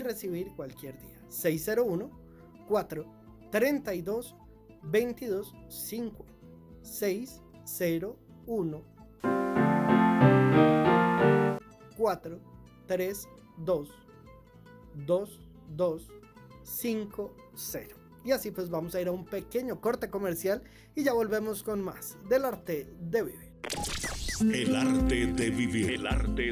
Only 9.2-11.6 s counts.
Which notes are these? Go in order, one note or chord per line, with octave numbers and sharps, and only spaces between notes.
G3 C4 F4
D3 F3 A3 C4
F3 A3 C4
C3 G3 D4
D#3 A#3 D#4
F3 A#3 F4
D3 G3 A#3